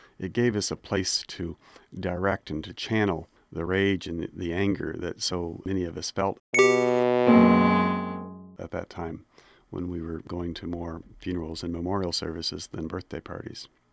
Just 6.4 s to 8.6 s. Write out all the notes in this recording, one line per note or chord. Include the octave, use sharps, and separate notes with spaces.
B2 G4 C#7
F#2 G#3 A#3 C4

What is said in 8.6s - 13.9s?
at that time when we were going to more funerals and memorial services than birthday parties.